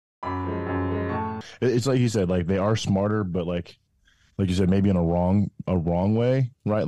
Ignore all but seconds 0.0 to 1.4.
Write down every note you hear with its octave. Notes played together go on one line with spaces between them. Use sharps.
F#2 B5 D6
F3 G#3
F#2
F3 G#3
A2 A5 C#6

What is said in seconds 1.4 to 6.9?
it, it's like you said. Like they are smarter, but like, like you said, maybe in a wrong, a wrong way, right?